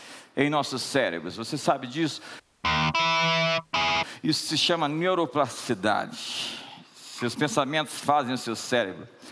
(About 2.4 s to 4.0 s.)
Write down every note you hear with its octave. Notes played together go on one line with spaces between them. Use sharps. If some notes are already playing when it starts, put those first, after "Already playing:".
D#2
E3 E4
E4 G#4